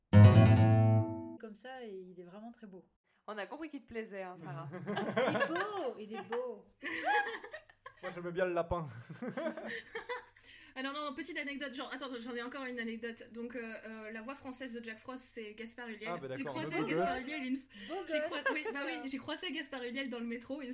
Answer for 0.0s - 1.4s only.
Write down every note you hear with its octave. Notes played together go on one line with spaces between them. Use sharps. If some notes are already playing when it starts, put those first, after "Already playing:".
G#2
B2
A2
A2
A2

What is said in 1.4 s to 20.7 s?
comme ça, et il est vraiment très beau. On a compris qu'il te plaisait, hein, Sarah. Il est beau Il est beau Moi, j'aime bien le lapin. Ah non, non, petite anecdote, genre, attends, j'en ai encore une anecdote. Donc, euh, euh, la voix française de Jack Frost, c'est Gaspard Ulliel. Ah, bah J'ai d'accord, croisé le beau Gaspard gosse. Ulliel une Beau J'ai gosse croisé, oui, bah oui, j'ai croisé Gaspard Ulliel dans le métro une